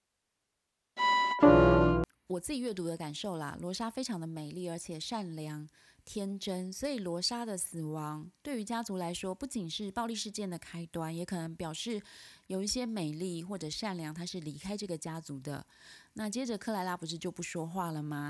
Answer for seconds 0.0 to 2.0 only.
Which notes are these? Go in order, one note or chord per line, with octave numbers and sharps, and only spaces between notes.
B5
B1 C#3 E3 D4 F4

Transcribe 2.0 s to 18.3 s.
我自己阅读的感受啦，罗莎非常的美丽，而且善良。天真，所以罗莎的死亡对于家族来说，不仅是暴力事件的开端，也可能表示有一些美丽或者善良，他是离开这个家族的。那接着克莱拉不是就不说话了吗？